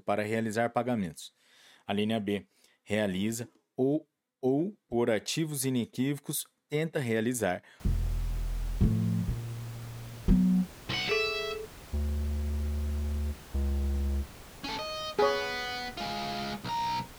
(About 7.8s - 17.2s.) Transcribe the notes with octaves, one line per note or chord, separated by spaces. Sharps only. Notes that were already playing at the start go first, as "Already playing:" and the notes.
E1
A2 F3
A#2
F#3 B3
C2 F#5
G#4 A4 E5
D2
C#2
C#4 A4
D#5
B3 G#4 C#5
G#3 F4
B1 A#5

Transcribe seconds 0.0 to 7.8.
para realizar pagamentos. A linha B. Realiza ou, ou por ativos inequívocos, tenta realizar,